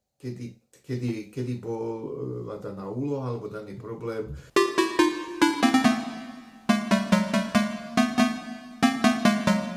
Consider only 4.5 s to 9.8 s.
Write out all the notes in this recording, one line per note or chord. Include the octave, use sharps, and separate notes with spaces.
F4 G4
E4 F#4
D#4 F4
D4 E4
A#3 C4
C4
A3 B3
G#3 A#3
G3 A3
F#3 G#3
G3 A3
G#3 A#3
A3 B3
A3 B3
A#3 C4
A3 B3
G#3 A#3
F#3 G#3